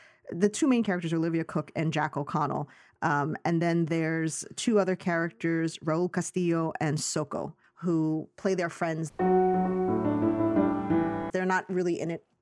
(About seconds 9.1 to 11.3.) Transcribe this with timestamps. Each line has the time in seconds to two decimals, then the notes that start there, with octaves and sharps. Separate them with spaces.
9.19 F#3 F#4
9.54 F#3
9.65 F#4
9.88 A2 E4
10.05 D4
10.22 A2 E4
10.39 E4
10.56 G3 D4
10.90 E3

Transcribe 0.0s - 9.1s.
the two main characters are Olivia Cooke and Jack O'Connell. Um, and then there's two other characters, Raul Castillo and Soko, who play their friends.